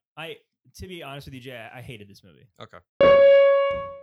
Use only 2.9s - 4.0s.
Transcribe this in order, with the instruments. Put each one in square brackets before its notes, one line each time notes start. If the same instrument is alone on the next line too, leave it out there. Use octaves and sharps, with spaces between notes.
[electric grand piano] C#5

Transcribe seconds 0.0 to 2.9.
i to be honest with you jay i hated this movie. Okay.